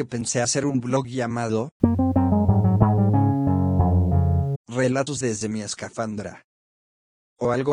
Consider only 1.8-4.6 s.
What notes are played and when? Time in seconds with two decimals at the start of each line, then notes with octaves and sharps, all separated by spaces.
1.83 F#2 A#3
1.99 C4
2.15 F#2 C4
2.32 G#3
2.48 G#2 G3
2.64 F#3
2.81 G#2 G#3
2.98 G3
3.13 C#3 C#4
3.46 F#2
3.79 F2
4.12 C#3